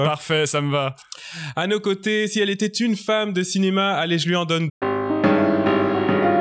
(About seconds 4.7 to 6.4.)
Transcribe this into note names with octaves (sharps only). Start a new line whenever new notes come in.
G#1 G4
D#4
G2 D#3 G#3 C#4
E4
G#1 G4
F#4
G2 D#3 G#3 C#4
F4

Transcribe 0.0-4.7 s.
Parfait, ça me va. À nos côtés, si elle était une femme de cinéma, allez, je lui en donne